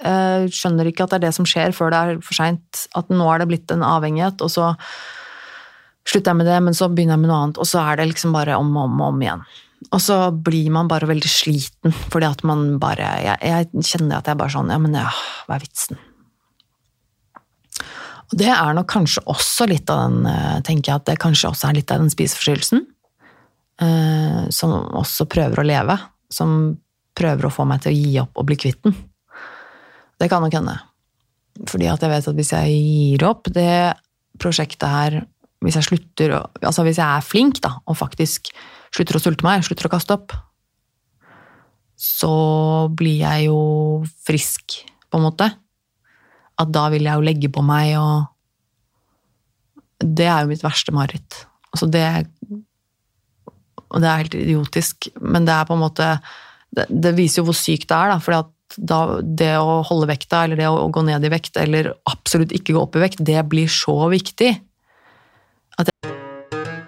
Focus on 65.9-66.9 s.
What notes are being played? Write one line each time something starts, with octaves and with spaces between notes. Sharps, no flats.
D#3
C#3
D#3
E3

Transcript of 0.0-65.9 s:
Skjønner ikke at det er det som skjer før det er for seint. At nå er det blitt en avhengighet, og så slutter jeg med det, men så begynner jeg med noe annet, og så er det liksom bare om og om, om igjen. Og så blir man bare veldig sliten, fordi at man bare Jeg, jeg kjenner at jeg bare sånn Ja, men ja, hva er vitsen? Og det er nok kanskje også litt av den eh, tenker jeg at det kanskje også er litt av den spiseforstyrrelsen. Eh, som også prøver å leve. Som prøver å få meg til å gi opp og bli kvitt den. Det kan nok hende. Fordi at jeg vet at hvis jeg gir opp det prosjektet her Hvis jeg slutter å Altså hvis jeg er flink, da, og faktisk slutter å sulte meg, slutter å kaste opp, så blir jeg jo frisk, på en måte. At da vil jeg jo legge på meg og Det er jo mitt verste mareritt. Altså det Og det er helt idiotisk, men det er på en måte det, det viser jo hvor sykt det er, da. fordi at da, det å holde vekta, eller det å gå ned i vekt, eller absolutt ikke gå opp i vekt, det blir så viktig. At